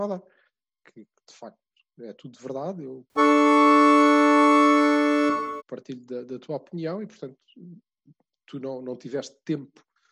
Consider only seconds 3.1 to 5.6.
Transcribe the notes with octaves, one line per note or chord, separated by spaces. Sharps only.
D4 A4 C#6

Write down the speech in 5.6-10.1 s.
partilho da, da, tua opinião e, portanto, tu não, não tiveste tempo